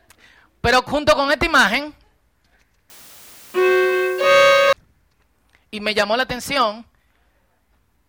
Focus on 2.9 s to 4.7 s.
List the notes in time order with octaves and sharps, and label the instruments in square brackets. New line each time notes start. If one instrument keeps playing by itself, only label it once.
[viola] F#4 C5
[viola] C5 D#5 [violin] C#5